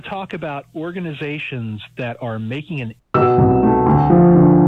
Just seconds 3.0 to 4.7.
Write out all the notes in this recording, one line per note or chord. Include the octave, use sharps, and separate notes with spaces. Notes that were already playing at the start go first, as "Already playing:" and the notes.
B2 E6
C2
A3
D2
F3
D3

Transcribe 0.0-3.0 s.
to talk about organizations that are making an